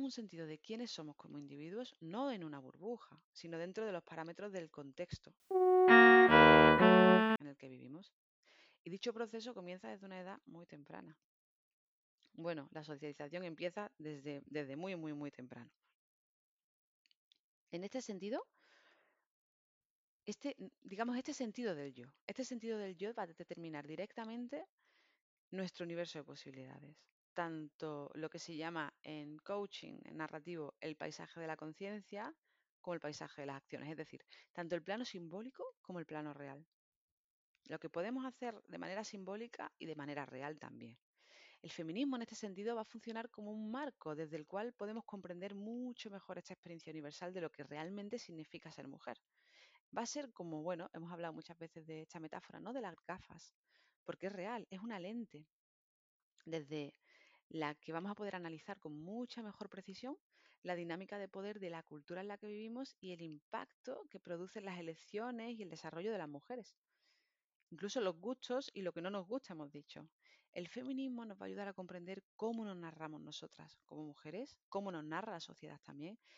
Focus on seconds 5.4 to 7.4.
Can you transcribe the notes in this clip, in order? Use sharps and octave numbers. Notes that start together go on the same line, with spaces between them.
F#4
A#3 A#6
D#2 A#3 B4
F#3 A3